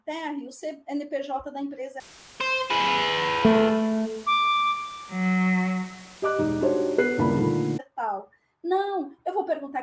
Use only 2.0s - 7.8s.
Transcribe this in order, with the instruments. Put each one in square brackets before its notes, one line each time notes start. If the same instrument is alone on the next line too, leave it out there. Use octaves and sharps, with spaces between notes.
[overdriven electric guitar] C5
G#4 B4
[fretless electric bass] A3
[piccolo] D6
[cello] F#3
[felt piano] G4 D#5 D6 F#6
E1 D#4
D4 D#4 F#4 G4 C5 C#5
B3 B4 F#6 C7
D#1 C#2 A#3 D4 E4 B5
A#2 D3 D#3 F3 A3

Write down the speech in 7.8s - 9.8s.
é tal. Não, eu vou perguntar